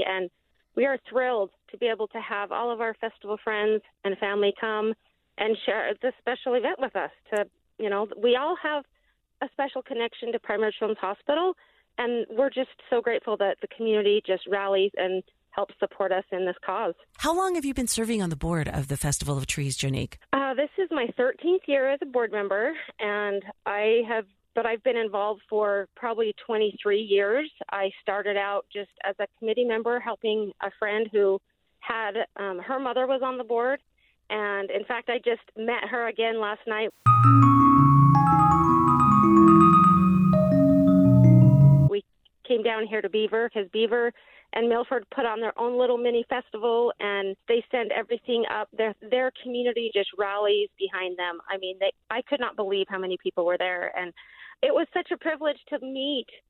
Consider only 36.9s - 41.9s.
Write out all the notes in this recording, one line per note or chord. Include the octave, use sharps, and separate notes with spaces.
A#2 D#6
C#4 E6
B3 C#6
D#4
C#3
E3
D#4 G#5
E6
D#4
D#6
E4 C#6
B5
B3
C#3 D#6
D#6
G#3
C#6
E4
C#6
E3
D#6
F#3 D#6
D#6
F#3
D#6
F#3
D#3
C#3 D#5
C#4
F#3
F#3
B2
D#4
C#3
C#3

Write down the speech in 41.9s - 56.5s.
We came down here to Beaver because Beaver and Milford put on their own little mini festival and they send everything up. Their their community just rallies behind them. I mean, they I could not believe how many people were there and it was such a privilege to meet